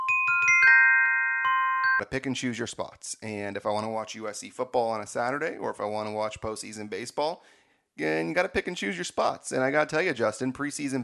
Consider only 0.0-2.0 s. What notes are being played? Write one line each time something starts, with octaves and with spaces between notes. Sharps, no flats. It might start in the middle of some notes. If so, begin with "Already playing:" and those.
Already playing: C6
D#7
F6 D#7
D#7
C7
G6
A#5 A#6
G6
C6
G6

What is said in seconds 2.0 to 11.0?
to pick and choose your spots. And if I want to watch USC football on a Saturday, or if I want to watch postseason baseball, and you got to pick and choose your spots. And I got to tell you, Justin, preseason